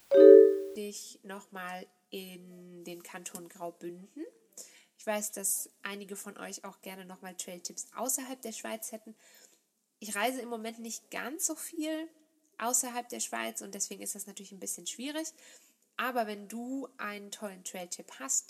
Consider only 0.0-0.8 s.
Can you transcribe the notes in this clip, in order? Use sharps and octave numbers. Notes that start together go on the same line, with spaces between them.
D#4 G4 A4 C#5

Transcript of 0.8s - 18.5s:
dich nochmal in den Kanton Graubünden. Ich weiß, dass einige von euch auch gerne nochmal Trail-Tipps außerhalb der Schweiz hätten. Ich reise im Moment nicht ganz so viel außerhalb der Schweiz und deswegen ist das natürlich ein bisschen schwierig. Aber wenn du einen tollen Trail-Tipp hast,